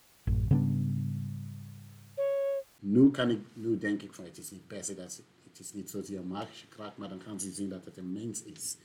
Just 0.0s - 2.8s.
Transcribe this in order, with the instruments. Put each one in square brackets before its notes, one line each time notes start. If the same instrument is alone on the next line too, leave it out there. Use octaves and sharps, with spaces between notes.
[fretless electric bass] A1 [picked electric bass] F#2
[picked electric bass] G#2 G3 [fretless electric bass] C#3 B3 D4
[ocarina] C#5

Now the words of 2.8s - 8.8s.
Nu, kan ik, nu denk ik van het is niet per se dat ze, het is niet zozeer magische kracht, maar dan gaan ze zien dat het een mens is